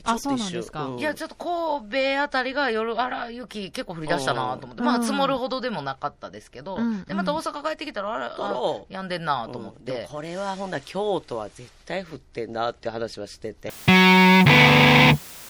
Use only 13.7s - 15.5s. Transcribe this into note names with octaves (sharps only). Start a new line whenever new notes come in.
F#3
D2 B3